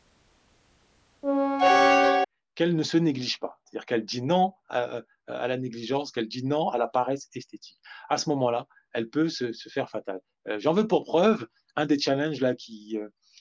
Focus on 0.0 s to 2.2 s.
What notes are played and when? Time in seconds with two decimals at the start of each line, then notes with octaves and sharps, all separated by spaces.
1.25 C#4
1.61 G4 C#5 F#5